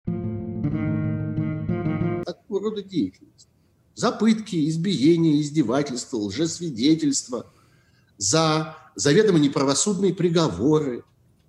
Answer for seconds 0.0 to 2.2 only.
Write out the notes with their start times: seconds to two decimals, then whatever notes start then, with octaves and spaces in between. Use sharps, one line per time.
0.07 A2 F3
0.24 A2
0.40 A2
0.55 A2
0.64 D3
0.71 A2 D#3
0.87 A2
1.04 A2
1.20 A2
1.36 A2 D#3
1.52 A2
1.68 A2 F3
1.85 A2 D#3
2.00 A2 F3